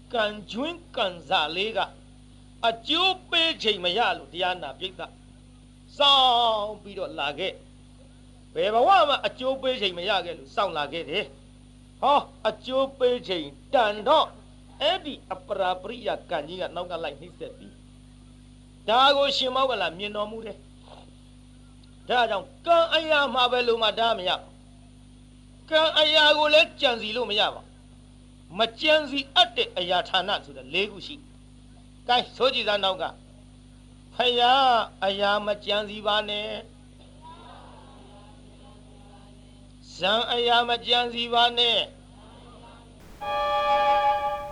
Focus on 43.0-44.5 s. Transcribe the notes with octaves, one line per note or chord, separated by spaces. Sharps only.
D5 G#5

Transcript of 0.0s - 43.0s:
ကံကျွင်းကံစားလေးကအကျိုးပေးချိန်မရလို့တရားနာပြိတ္တစောင်းပြီးတော့လာခဲ့ဘယ်ဘဝမှာအကျိုးပေးချိန်မရခဲ့လို့စောင့်လာခဲ့တယ်ဟောအကျိုးပေးချိန်တန်တော့အဲ့ဒီအပရာပရိယကံကြီးကနောက်ကလိုက်နှိမ့်ဆက်ပြီးဒါကိုရှင်မောကလာမြင်တော်မူတယ်ဒါကြောင့်ကံအရာမှာပဲလို့မှဒါမရကံအရာကိုလည်းကြံစီလို့မရပါမကြံစီအပ်တဲ့အရာဌာနဆိုတဲ့၄ခုရှိကဲဆိုကြည်သားနောက်ကဖယားအရာမကြံစီပါနဲ့ဇံအရာမကြံစီပါနဲ့